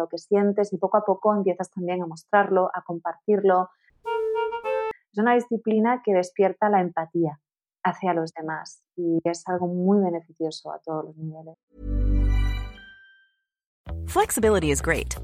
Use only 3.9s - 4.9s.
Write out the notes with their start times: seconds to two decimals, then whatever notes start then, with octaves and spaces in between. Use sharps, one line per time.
4.06 A4 A#4
4.35 A#4
4.51 A#4
4.64 A4 C5